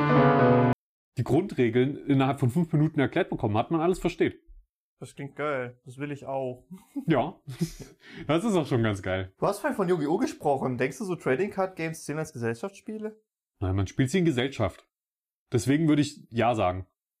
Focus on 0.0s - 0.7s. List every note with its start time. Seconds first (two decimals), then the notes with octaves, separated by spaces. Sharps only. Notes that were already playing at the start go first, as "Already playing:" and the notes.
Already playing: D3 D4
0.09 B3
0.15 C#3 C#4
0.38 B2 B3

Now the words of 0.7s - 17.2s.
die Grundregeln innerhalb von fünf Minuten erklärt bekommen hat, man alles versteht. Das klingt geil. Das will ich auch. Ja, das ist auch schon ganz geil. Du hast vorhin von Yu-Gi-Oh! gesprochen. Denkst du, so Trading Card Games zählen als Gesellschaftsspiele? Nein, man spielt sie in Gesellschaft. Deswegen würde ich ja sagen.